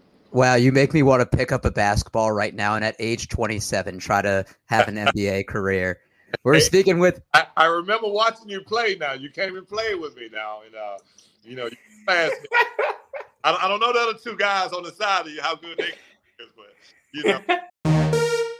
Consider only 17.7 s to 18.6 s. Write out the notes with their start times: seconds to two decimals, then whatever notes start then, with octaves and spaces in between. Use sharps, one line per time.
17.85 D#2 D#3
18.13 A#4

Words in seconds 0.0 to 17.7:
Wow, you make me want to pick up a basketball right now and at age 27 try to have an NBA career. We're speaking with. I, I, remember watching you play. Now you came and played with me. Now and uh, you know, you I, I, don't know the other two guys on the side of you how good they is, but you know.